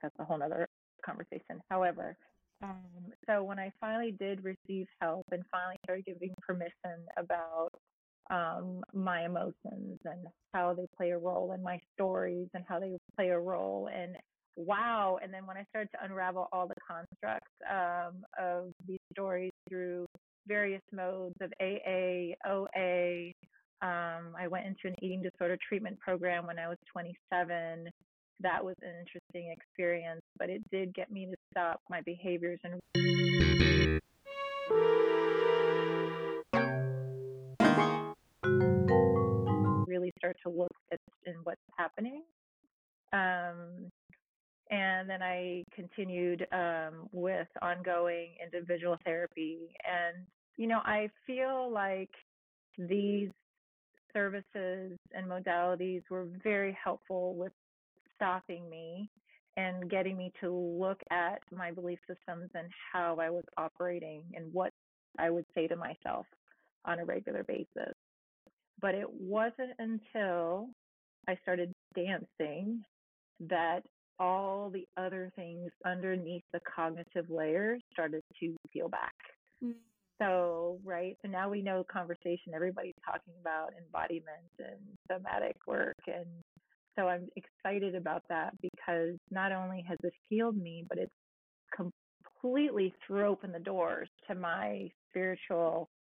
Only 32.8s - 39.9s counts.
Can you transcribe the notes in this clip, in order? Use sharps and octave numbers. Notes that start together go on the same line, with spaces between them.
C#3 F#3 F4
D#2
D#2
C#5
E3 G4 A4 A#4
C3 A#3 C4 A#4 C#5 G5
D#3 G#3 A#3 B3 D4 E4 C6
G#4 C6 C#6
G#2 C3 D#3 G#3 F#4
F#2 F#3 C5
C4 A#4 B4 F5 G5 A5
A2
G#2 G3 D#4 G#5
C#3 C6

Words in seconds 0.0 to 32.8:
That's a whole other conversation. However, um, so when I finally did receive help and finally started giving permission about um, my emotions and how they play a role in my stories and how they play a role and wow and then when i started to unravel all the constructs um, of these stories through various modes of aa oa um, i went into an eating disorder treatment program when i was 27 that was an interesting experience but it did get me to stop my behaviors and